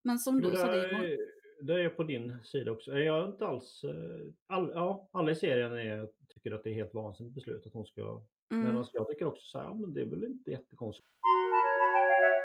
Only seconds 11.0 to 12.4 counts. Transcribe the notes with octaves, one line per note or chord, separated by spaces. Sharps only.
F#4 A#5 C6
A#4
A5 B5
C#5
F#4 A5 B5
G5 A5
C#5
F5 G5
F#4 E5 F#5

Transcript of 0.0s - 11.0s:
Men som du sa, det är- där är jag på din sida också. Jag är inte alls... eh, All, ja, alla i serien är, tycker att det är helt vansinnigt beslut att hon ska... Men mm, alltså, jag tycker också så här, ja, men det är väl inte jättekonstigt